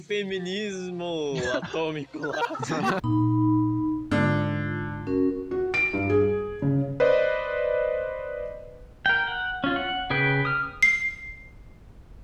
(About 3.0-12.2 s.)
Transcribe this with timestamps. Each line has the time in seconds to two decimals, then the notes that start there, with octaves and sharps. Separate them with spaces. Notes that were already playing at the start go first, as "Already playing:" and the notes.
3.04 A#2 D#4 B5
4.11 G#2 D3 F4
5.07 C#4 F#4 A#4
5.51 F#4
5.74 D7
5.93 G2
6.09 G#4
6.62 C#3
7.00 B4 C5 D5 D#5
9.06 A#4 G5
9.27 F#5
9.64 C#4 F4
9.76 F#5
10.10 C#3 G#4 B4 G5
10.45 D#6 F6
10.83 C7